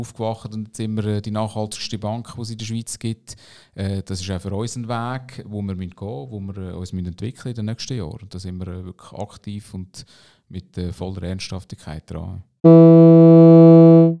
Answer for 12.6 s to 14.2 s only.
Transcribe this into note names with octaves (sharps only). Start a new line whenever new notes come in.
E3